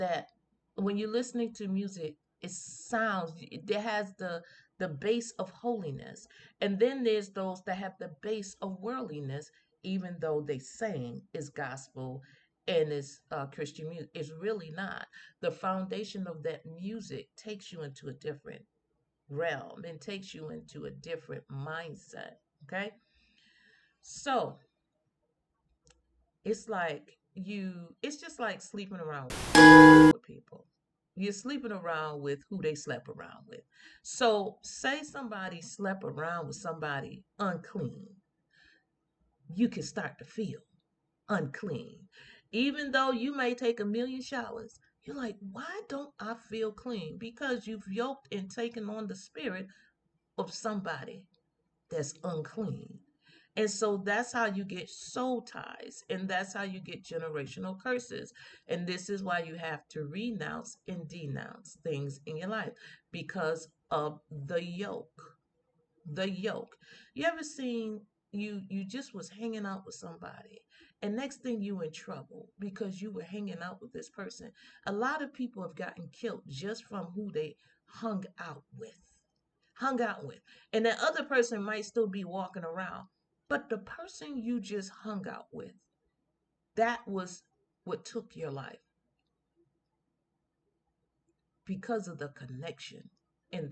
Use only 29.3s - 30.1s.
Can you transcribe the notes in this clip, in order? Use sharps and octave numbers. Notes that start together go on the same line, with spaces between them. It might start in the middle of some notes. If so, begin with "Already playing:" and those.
D#3 G#4 B4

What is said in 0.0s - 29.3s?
that when you're listening to music, it sounds it has the the base of holiness, and then there's those that have the base of worldliness, even though they sing is gospel and is uh, Christian music. It's really not. The foundation of that music takes you into a different realm and takes you into a different mindset. Okay, so it's like you. It's just like sleeping around